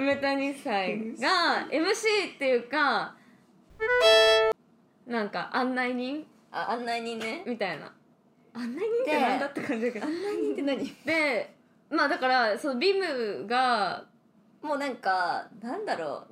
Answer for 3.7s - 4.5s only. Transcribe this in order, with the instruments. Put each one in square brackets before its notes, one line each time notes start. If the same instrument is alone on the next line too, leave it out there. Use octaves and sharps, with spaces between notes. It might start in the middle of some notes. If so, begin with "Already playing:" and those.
[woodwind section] A4
B4
[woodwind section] A4 [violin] E5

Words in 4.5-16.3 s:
なんか案内人？あ案内人ね。みたいな。案内人ってなんだって感じだけど。案内人って何？でまあだからそのビムがもうなんかなんだろう。